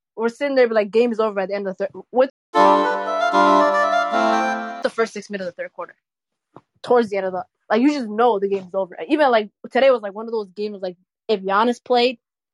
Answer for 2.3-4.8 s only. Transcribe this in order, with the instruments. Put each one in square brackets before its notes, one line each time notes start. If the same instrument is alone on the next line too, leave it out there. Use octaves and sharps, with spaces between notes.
[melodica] G3 D4 F4 A4
G4
A4
B4
E5
F5
G3 D4 F4 F5
E5
D5
D5
E5
F5
A3 C4 E4 F5
G5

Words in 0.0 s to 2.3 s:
we're sitting there, but like game is over at the end of the third with